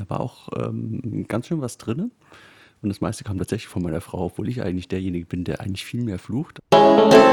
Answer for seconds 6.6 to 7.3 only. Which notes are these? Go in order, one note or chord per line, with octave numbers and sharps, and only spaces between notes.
G#3 C#4 E4
A3 C#4
A3 C4 E4 A4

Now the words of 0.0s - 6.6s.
Da war auch ähm, ganz schön was drin. Und das meiste kam tatsächlich von meiner Frau, obwohl ich eigentlich derjenige bin, der eigentlich viel mehr flucht.